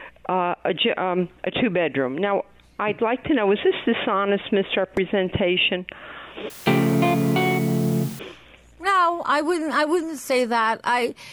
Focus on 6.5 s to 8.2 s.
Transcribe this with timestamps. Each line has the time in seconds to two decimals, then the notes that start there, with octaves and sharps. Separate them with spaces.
6.67 C#3 F3 A3 G4
7.02 F4
7.36 F#4